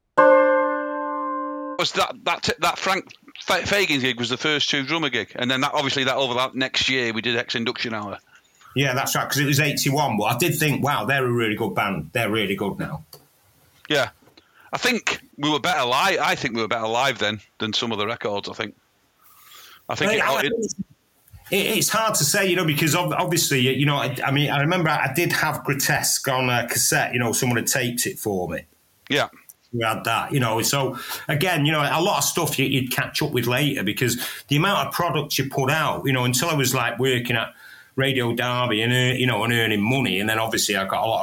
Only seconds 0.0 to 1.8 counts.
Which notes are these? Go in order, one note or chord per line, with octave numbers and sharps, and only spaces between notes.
D4 C5